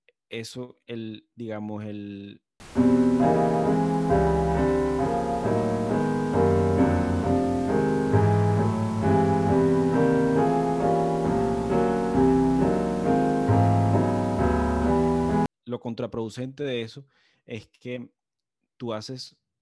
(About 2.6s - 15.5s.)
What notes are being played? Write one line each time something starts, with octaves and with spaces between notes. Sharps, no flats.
E2 B2 G3 C4
C#3 E3 G3 A#3 D#4
E3 G#3 C4
C#2 C#3 E3 G3
D3 G3 C4
C#3 F3 A#3
A2 F#3 A#3 D#4
D#3 G#3 B3
F#2 D#3 G3 A#3 C#4
F2 D3 F#3 A#3 D4
C3 F3 A3 D4
C3 D#3 G#3 C4
G#2 E3 G#3
A2 F#3 A3
G2 E3 G#3 C4
E2 C3 E3 G3 B3
C3 D#3 G3 A#3
E3 A3 C4 F4 G#4
E3 G3 A#3 C#4 F4
C2 A#2 F3 A3 C#4
D3 F#3 A#3 C#4 F#4
C2 C3 E3
D3 F#3 A#3 D#4
D#3 G#3 C4 F4
G#2 E3 A3 C4 F4
C#3 F#3 B3 D#4
D2 C#3 F#3 B3
E3 G3 B3
E3 G#3 B3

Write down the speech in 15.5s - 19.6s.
lo contraproducente de eso es que tú haces,